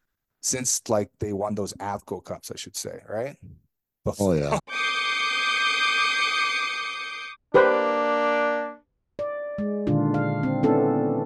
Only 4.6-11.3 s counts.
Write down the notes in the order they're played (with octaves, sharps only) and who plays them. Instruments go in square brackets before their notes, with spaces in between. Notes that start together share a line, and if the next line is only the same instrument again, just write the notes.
[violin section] D6 D#6 G6 C7 C#7
[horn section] A#3 D4 [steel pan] G4 B4 C5
[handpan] D5
G#3
A#2 D3 D#3 D4 F4
F5
C4
B3 C#4 D4 E4 A4